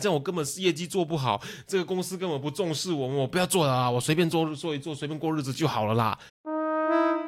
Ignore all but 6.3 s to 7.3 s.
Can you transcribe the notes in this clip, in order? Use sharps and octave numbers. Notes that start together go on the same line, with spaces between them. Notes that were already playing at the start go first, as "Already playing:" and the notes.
D#4
E4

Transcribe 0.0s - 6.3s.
这样我根本是业绩做不好，这个公司根本不重视我们，我不要做了啊，我随便做做一做，随便过日子就好了啦。